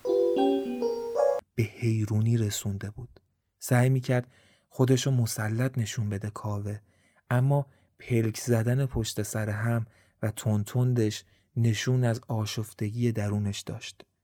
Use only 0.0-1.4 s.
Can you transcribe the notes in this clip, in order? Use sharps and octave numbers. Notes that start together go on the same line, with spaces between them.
F4 G4 B4
C#4 G4 G5
B3
G#4 A#4
B4 C#5 D5 F5 G#5